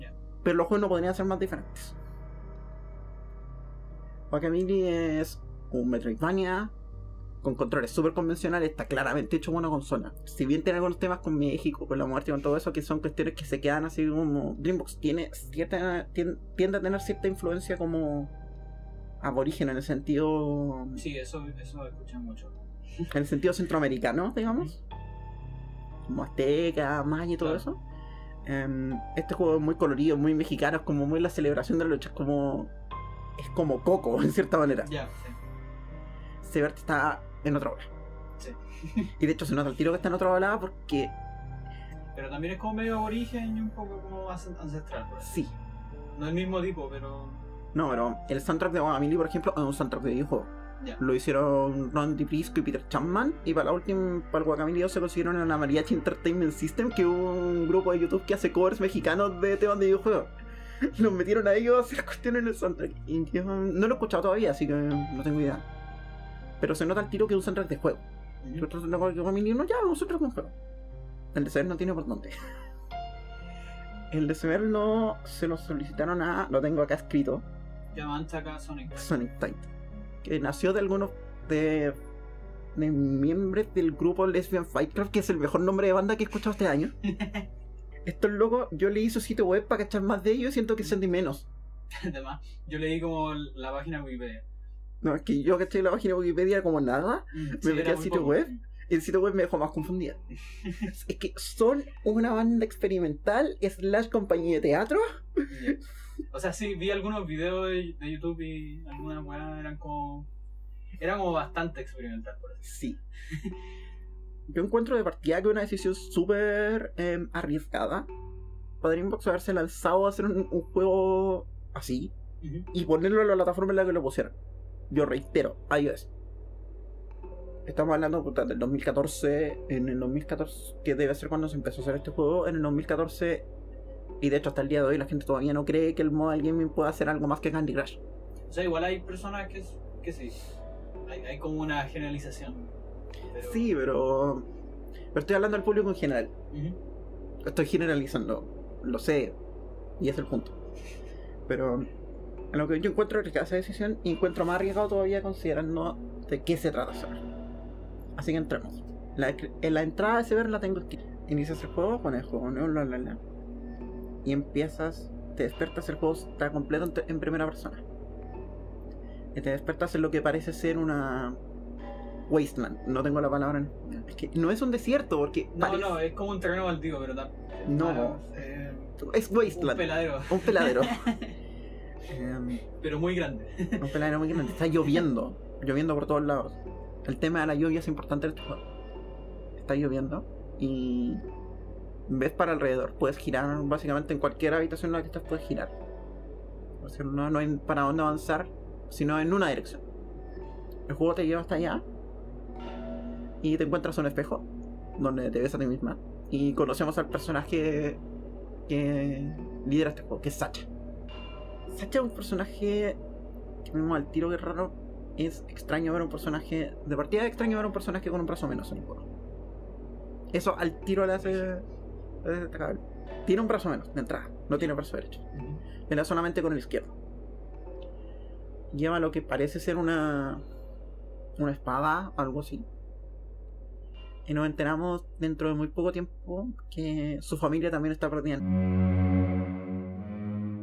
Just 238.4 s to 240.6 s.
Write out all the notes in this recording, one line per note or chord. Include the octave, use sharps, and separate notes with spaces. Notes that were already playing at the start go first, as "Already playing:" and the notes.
Already playing: F#2
G#2